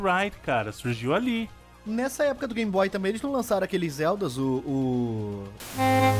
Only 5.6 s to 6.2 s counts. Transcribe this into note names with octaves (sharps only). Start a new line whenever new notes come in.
G#2 C4
C4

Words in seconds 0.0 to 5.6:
Wright, cara, surgiu ali. Nessa época do Game Boy também, eles não lançaram aqueles Zeldas, o, o,